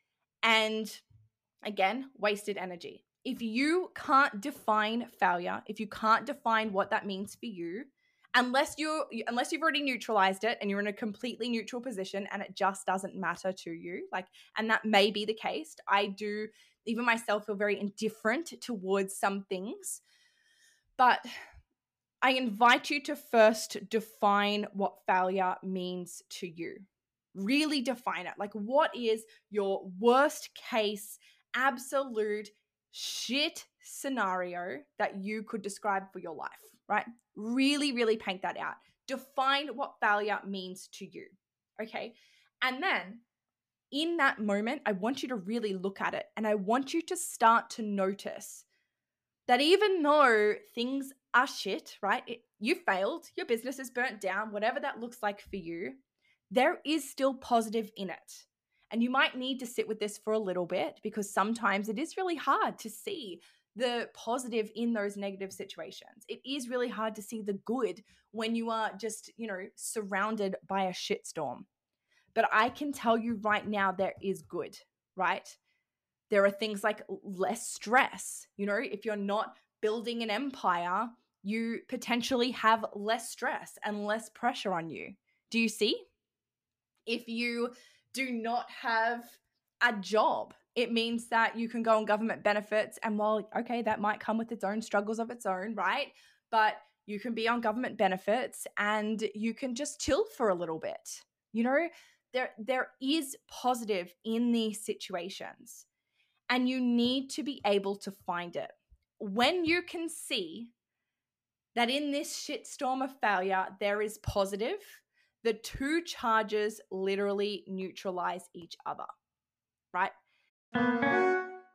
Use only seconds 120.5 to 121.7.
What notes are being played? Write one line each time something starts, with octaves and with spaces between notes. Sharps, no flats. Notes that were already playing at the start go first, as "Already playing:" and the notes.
A#3 B3
A#3
C#4
F#4